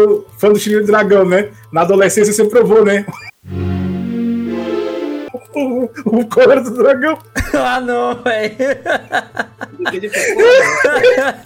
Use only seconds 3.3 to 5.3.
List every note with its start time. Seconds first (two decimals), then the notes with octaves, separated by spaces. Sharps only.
3.42 F#2 C#3 F#3 C#4 F4
3.92 A#3
4.42 E4 F4 G#4 A4 C5 E5
4.93 D4